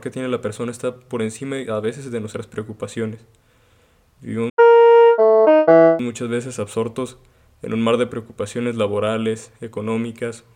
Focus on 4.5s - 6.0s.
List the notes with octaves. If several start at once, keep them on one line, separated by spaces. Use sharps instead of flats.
A#4
A3
D#4
E3